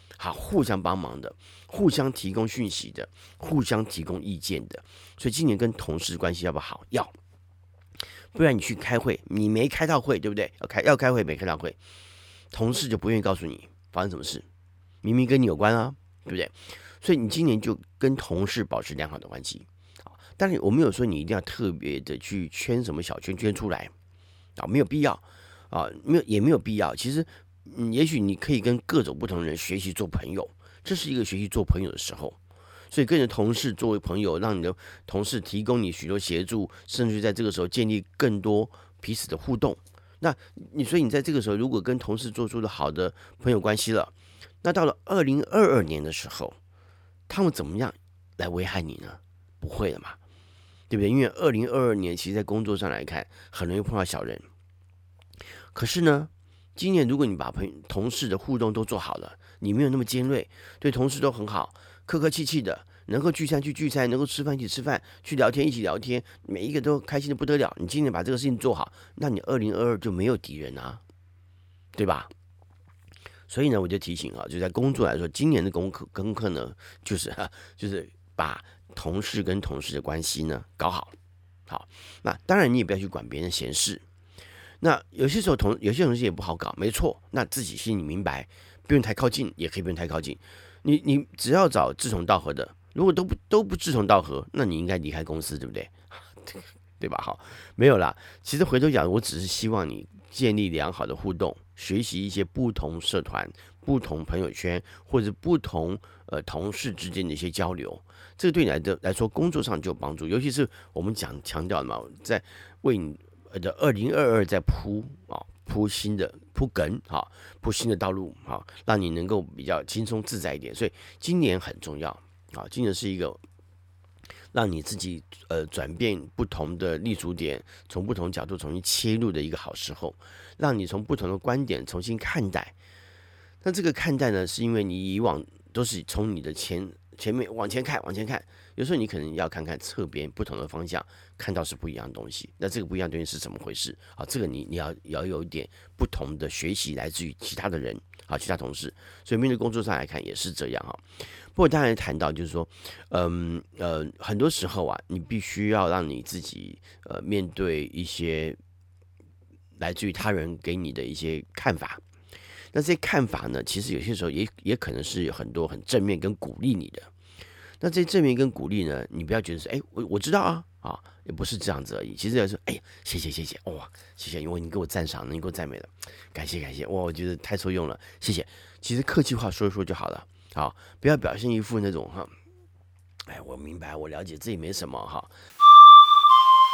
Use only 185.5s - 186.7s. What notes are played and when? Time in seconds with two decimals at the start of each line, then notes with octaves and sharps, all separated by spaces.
185.60 D6
186.29 C6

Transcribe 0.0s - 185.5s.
好，互相帮忙的，互相提供讯息的，互相提供意见的。所以今年跟同事关系要不好？要，不然你去开会，你没开到会，对不对？要开要开会没开到会，同事就不愿意告诉你发生什么事。明明跟你有关啊，对不对？所以你今年就跟同事保持良好的关系啊。但是我没有说你一定要特别的去圈什么小圈圈出来啊，没有必要啊，没有也没有必要。其实，嗯，也许你可以跟各种不同的人学习做朋友，这是一个学习做朋友的时候。所以跟着同事作为朋友，让你的同事提供你许多协助，甚至在这个时候建立更多彼此的互动。那你所以你在这个时候，如果跟同事做出了好的朋友关系了。那到了二零二二年的时候，他们怎么样来危害你呢？不会的嘛，对不对？因为二零二二年其实，在工作上来看，很容易碰到小人。可是呢，今年如果你把朋同事的互动都做好了，你没有那么尖锐，对同事都很好，客客气气的，能够聚餐去聚餐，能够吃饭一起吃饭，去聊天一起聊天，每一个都开心的不得了。你今年把这个事情做好，那你二零二二就没有敌人啊，对吧？所以呢，我就提醒啊，就在工作来说，今年的功课功课呢，就是，就是把同事跟同事的关系呢搞好。好，那当然你也不要去管别人闲事。那有些时候同有些同事也不好搞，没错。那自己心里明白，不用太靠近，也可以不用太靠近。你你只要找志同道合的，如果都不都不志同道合，那你应该离开公司，对不对？对吧？好，没有啦。其实回头讲，我只是希望你建立良好的互动。学习一些不同社团、不同朋友圈，或者不同呃同事之间的一些交流，这个对你来的来说工作上就有帮助。尤其是我们讲强调的嘛，在为你的二零二二在铺啊铺新的铺梗啊铺新的道路啊，让你能够比较轻松自在一点。所以今年很重要啊，今年是一个。让你自己呃转变不同的立足点，从不同角度重新切入的一个好时候，让你从不同的观点重新看待。那这个看待呢，是因为你以往都是从你的前前面往前看，往前看。有时候你可能要看看侧边不同的方向，看到是不一样的东西。那这个不一样的东西是怎么回事？啊，这个你你要要有一点不同的学习，来自于其他的人啊，其他同事。所以面对工作上来看也是这样哈。不过当然谈到就是说，嗯呃，很多时候啊，你必须要让你自己呃面对一些来自于他人给你的一些看法。那这些看法呢，其实有些时候也也可能是有很多很正面跟鼓励你的。那这些正面跟鼓励呢，你不要觉得是哎，我我知道啊啊，也不是这样子而已。其实要说，哎呀，谢谢谢谢，哇，谢谢，因为你给我赞赏了，你给我赞美了，感谢感谢，哇，我觉得太受用了，谢谢。其实客气话说一说就好了，好，不要表现一副那种哈，哎，我明白，我了解，这也没什么哈，